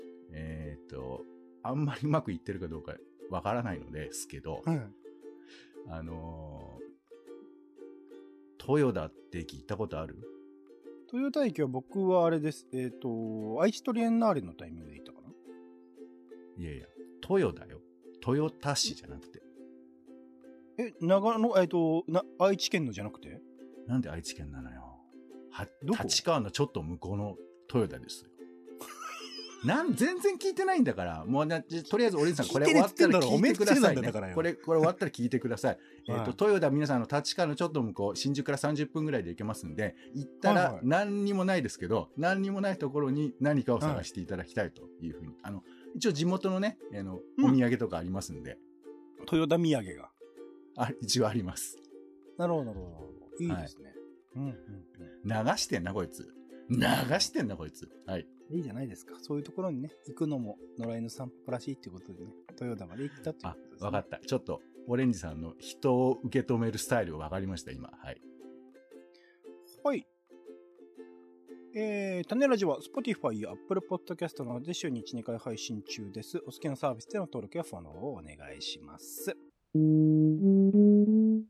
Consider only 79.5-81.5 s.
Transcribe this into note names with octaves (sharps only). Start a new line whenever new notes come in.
D#3
G3
G#3
A3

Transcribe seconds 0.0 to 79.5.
えっ、と、あんまりうまくいってるかどうかわからないのですけど、はい。あのー、豊田って聞いたことある？豊田駅は僕はあれです。えっ、と、愛知トリエンナーレのタイミングで行ったかな？いやいや、豊田よ。豊田市じゃなくて。え、長野、えっ、と、な、愛知県のじゃなくて？なんで愛知県なのよ。は、立川のちょっと向こうの豊田ですよ。なん、全然聞いてないんだから。もうな、じとりあえず、オレンジさん、これ終わったら聞いてくださいね。これ、これ終わったら聞いてください。えっ、はいと、豊田皆さんの立川のちょっと向こう、新宿から30分ぐらいで行けますんで、行ったら何にもないですけど、何にもないところに何かを探していただきたいというふうに。あの、一応地元のね、あの、うんお土産とかありますんで、豊田土産が。あ、一応あります。なるほど、なるほど。いいですね。うん。流してんな、こいつ。流してんな、こいつ。はい。いいじゃないですか。そういうところにね、行くのも野良犬散歩らしいっていうことでね、豊田まで行ったっていうあことで、す、ね。わかった。ちょっと、オレンジさんの人を受け止めるスタイルがわかりました、今。はい。はい。えー、種ラジは Spotify や Apple Podcast などで週に1、2回配信中です。お好きなサービスでの登録やフォローをお願いします。